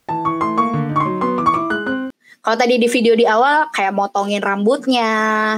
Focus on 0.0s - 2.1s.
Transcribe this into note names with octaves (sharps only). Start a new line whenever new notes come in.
E3 A5
E3 C#6
A3 C6
A#3 C#6
D3
D#4
C#6
C6
F#3
B3 C6
E3 D6
C#6
E4 D6
G#3 F#6
C4 F#6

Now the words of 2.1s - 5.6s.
Kalau tadi di video di awal kayak motongin rambutnya,